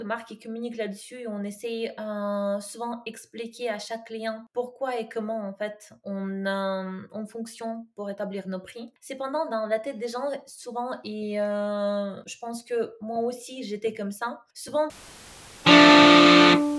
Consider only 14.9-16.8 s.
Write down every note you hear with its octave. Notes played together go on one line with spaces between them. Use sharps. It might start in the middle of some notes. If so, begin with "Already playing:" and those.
F3 A3 D4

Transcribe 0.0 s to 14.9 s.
de marques qui communiquent là-dessus et on essaye euh, souvent expliquer à chaque client pourquoi et comment en fait on, euh, on fonctionne pour établir nos prix. Cependant, dans la tête des gens, souvent, et euh, je pense que moi aussi j'étais comme ça, souvent